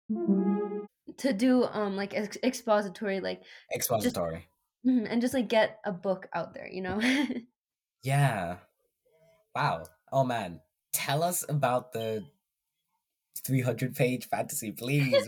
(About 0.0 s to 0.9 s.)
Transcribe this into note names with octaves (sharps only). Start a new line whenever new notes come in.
A3
F4
E4
G3
G#4